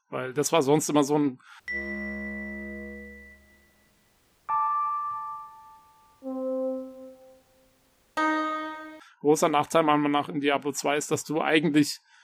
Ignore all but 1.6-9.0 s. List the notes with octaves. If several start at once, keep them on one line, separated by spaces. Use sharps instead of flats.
C#2 B6
A5 D6
C4
D#4